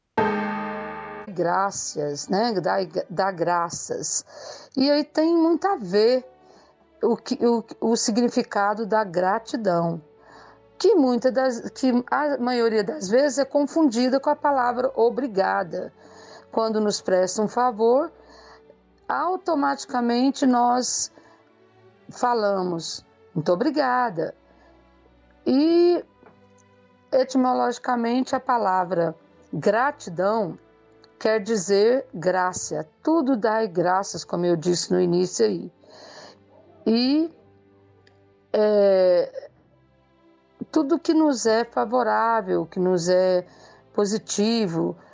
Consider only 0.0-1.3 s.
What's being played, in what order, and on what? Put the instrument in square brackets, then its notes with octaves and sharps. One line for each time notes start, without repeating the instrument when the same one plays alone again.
[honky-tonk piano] D#2 G#3 A4 D#5 G6